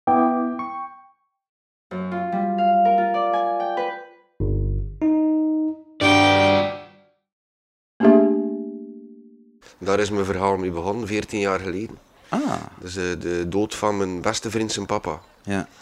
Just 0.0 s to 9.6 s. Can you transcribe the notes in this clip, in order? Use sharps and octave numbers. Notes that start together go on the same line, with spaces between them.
B3 E4 G5 D6
C#6
F#2
F4
G3
F5
A#4
F4
D5
G#5
G5
B4
G1
D#4
G2 F#4 D5 G5
A3 A#3 D4 G4 G#4 E5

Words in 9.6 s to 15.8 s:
Daar is mijn verhaal mee begonnen, 14 jaar geleden. Ah. Dus eh, de dood van mijn beste vriend zijn papa. Ja.